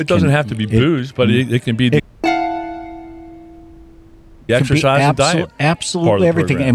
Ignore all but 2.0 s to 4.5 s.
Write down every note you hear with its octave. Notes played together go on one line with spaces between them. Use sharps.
E4 F5 F#5 A5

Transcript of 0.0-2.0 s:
It doesn't can- have to be it- booze, but it, it can be the it